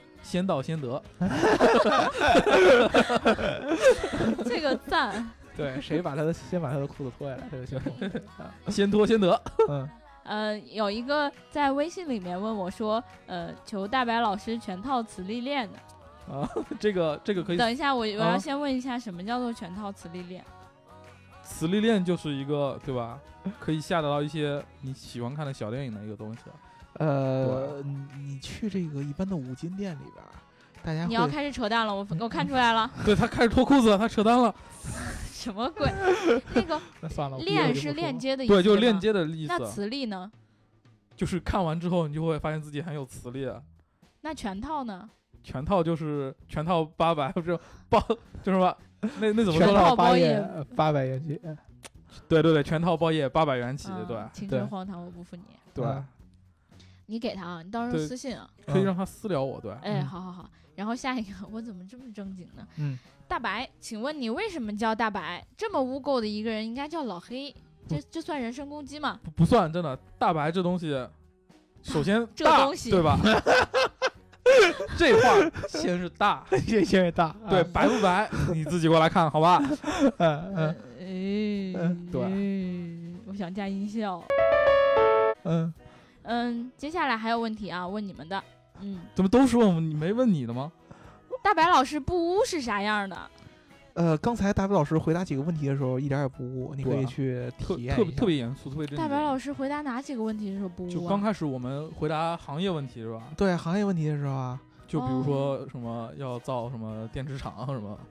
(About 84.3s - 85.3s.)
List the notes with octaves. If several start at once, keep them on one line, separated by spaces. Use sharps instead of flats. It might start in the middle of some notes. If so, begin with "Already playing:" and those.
Already playing: C#5
E5
D5
C#5
A4